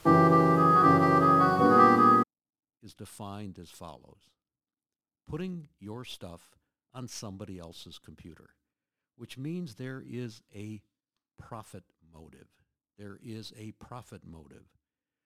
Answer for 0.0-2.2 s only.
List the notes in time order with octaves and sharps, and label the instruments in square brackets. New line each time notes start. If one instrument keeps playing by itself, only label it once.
[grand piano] F#2 C#3 E3 [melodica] G4
[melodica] G4
G#4
F#4
[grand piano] F#2 C#3 E3 [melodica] G4
[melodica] G4
G#4
F#4
[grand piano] A#2 G3 B3 D4 [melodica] F#4
[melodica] G#4
G4
G#4